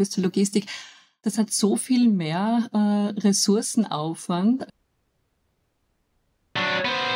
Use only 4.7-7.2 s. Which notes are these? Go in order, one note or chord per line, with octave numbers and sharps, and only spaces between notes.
F#3 D4
B3 C5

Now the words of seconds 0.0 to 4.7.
bis zur Logistik. Das hat so viel mehr äh, Ressourcenaufwand,